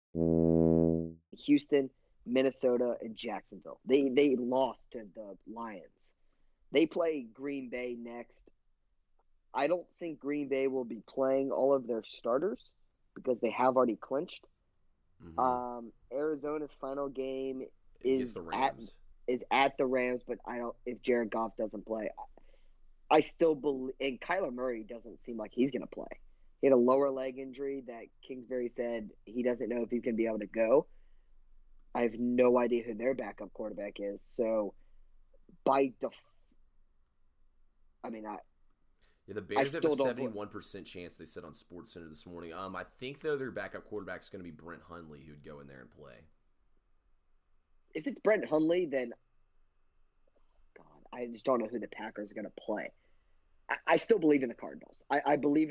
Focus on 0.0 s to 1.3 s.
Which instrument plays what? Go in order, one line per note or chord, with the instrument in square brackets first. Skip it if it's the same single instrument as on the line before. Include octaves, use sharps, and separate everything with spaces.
[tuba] E2